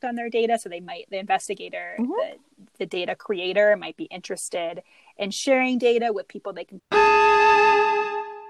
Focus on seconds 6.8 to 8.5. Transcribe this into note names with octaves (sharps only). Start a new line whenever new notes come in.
G#4 A5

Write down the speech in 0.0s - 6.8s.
on their data so they might the investigator mm-hmm. the, the data creator might be interested in sharing data with people they can